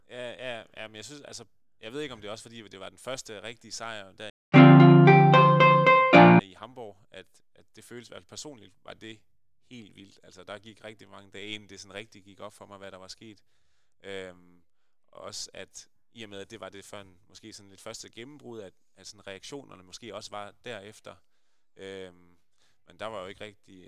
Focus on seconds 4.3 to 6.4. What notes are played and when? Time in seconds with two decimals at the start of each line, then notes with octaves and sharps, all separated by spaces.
4.54 D3 F3 C4 F4 G4
4.80 F4
5.07 G4
5.34 C5
5.60 C5
5.87 C5
6.13 A#2 F3 D4 F4 D5